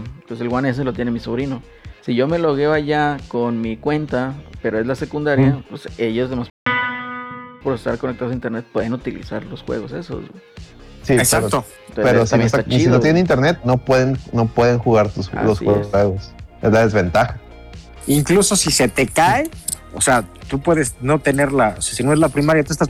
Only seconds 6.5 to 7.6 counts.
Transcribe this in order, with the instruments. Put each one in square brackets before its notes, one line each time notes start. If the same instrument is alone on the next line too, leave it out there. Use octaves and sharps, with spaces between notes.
[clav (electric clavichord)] B3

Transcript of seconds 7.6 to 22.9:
por estar conectados a internet, pueden utilizar los juegos esos. Sí, exacto. Pero, si, no tienen internet, no pueden, no pueden jugar tus, los juegos. Es la desventaja. Incluso si se te cae, o sea, tú puedes no tenerla, o sea, si no es la primaria, tú estás,